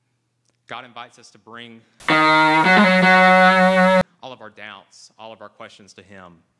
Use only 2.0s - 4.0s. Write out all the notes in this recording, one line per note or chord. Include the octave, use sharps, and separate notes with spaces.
D#3
F#3
G#3
F#3
F#3